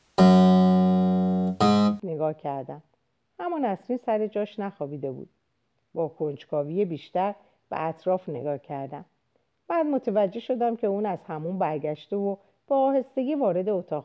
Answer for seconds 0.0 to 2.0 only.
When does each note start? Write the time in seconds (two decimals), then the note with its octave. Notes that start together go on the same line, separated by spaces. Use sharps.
0.18 F#2
1.61 G#2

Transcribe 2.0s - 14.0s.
نگاه کردم. اما نسرین سر جاش نخوابیده بود. با کنجکاوی بیشتر به اطراف نگاه کردم. بعد متوجه شدم که اون از همون برگشته و با آهستگی وارد اتاق